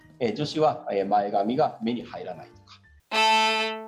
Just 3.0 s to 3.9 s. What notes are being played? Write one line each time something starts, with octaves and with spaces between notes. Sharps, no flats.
A3 A4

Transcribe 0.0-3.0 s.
え女子は前髪が目に入らないとか、